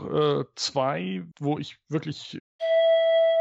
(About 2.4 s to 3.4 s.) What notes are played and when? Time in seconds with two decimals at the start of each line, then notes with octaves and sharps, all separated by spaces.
2.60 E5